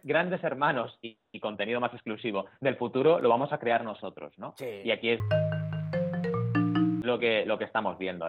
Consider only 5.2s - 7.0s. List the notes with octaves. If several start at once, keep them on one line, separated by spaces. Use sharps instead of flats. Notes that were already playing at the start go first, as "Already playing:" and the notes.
Already playing: G#2
D#3 D#5
D#3
D#3
F3 C5
F3
A#4
A#2
F3 D4
F3 D#4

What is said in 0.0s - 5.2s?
grandes hermanos y, contenido más exclusivo del futuro lo vamos a crear nosotros, ¿no? Y aquí es